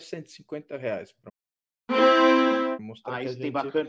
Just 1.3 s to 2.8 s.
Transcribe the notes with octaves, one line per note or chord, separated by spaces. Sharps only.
C4 E4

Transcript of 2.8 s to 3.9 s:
mostrar ah, gente tem, bacana,